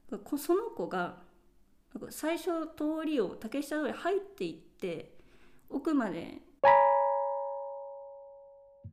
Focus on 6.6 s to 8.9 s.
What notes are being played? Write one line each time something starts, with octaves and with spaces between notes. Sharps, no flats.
C#5 G#5 A#5 B5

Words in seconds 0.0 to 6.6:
その子が最初通りを竹下通り入っていって奥まで